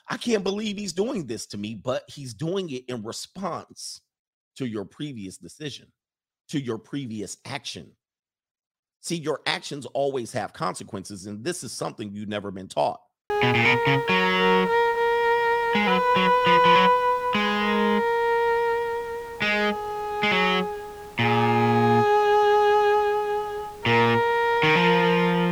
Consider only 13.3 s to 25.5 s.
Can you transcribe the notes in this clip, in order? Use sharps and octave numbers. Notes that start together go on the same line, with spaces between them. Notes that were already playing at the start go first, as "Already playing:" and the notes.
Already playing: G#4
B2
A#2
B2 A#4
C#3
F#3 A#4
A#4
A#4
A#4
G#3
F#3 B4
F#3
F3
F3
F#3
G#3
A#4
G#3 G#4
G#3
F#3
A#2 G#4
A#2 A#4
D#3
F3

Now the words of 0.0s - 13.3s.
I can't believe he's doing this to me, but he's doing it in response to your previous decision, to your previous action. See, your actions always have consequences, and this is something you've never been taught.